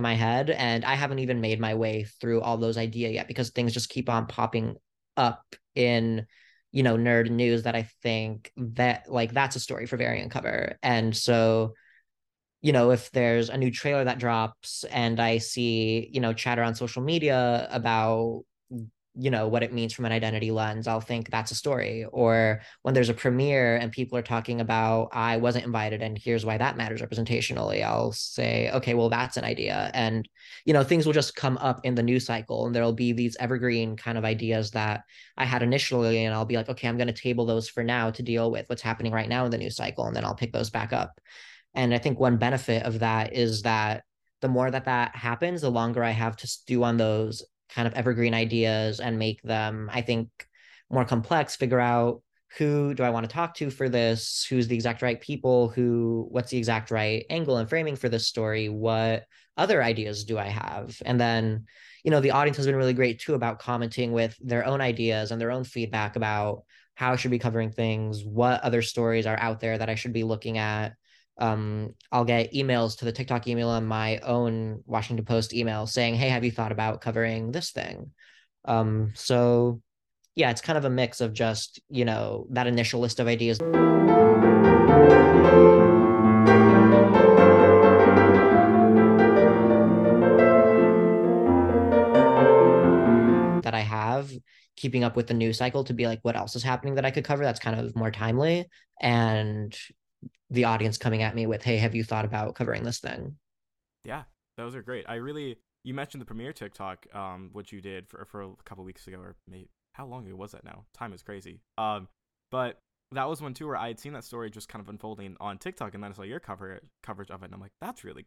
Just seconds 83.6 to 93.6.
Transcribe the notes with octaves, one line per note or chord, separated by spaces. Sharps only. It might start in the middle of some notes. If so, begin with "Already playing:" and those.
Already playing: E3
A#3 E4 G4
G3
F4 A4
A2
F3 G4 A#4
E2 G4 A#4
D3 F4 A4
C5
E2 G4 A#4
F3
A4 C5
F3
A2
A2
A2
A2 G4 A#4
G3
G3 A#4 D5
F3 A4 C5
G2 A4 C5
G2 A4 C5
G2 A4 C5
G4 A#4
G2
E4 G4
G2
E4 G4
A2 F4
A3 F4
F3 E4 G4
F3 G4 A#4
A#4 D5
A2
F3
A#4 D5
F3
A#4 D5
A#2
A4 C5
A#2
C5 E5
A3
F3
F3
A#3
F2
A#3
A#3 A#4 D5
C3 A#4 D5
C3 A4 C5
F3
C2
A#2
F3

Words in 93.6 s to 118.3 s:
that I have, keeping up with the news cycle to be like, what else is happening that I could cover that's kind of more timely, and the audience coming at me with, "Hey, have you thought about covering this thing?" Yeah, those are great. I really you mentioned the premiere TikTok, um, which you did for for a couple weeks ago, or maybe how long ago was that now? Time is crazy. Um, but that was one too where I had seen that story just kind of unfolding on TikTok, and then I saw your cover coverage of it, and I'm like, that's really